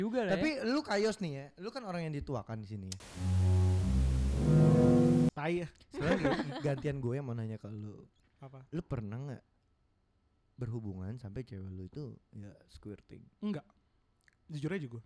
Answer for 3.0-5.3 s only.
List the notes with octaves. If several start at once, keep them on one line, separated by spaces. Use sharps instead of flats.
F#2
C2
C#2 A2 D#3 F3 B3